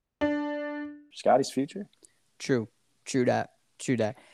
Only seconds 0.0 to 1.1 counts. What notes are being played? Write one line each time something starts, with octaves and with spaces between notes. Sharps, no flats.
D4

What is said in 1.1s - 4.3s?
Scotty's future. True, true that, true that,